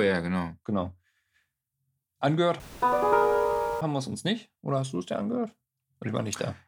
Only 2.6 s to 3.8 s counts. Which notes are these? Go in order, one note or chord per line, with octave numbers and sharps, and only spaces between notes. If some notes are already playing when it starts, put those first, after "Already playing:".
B3
D5
G#4
A#4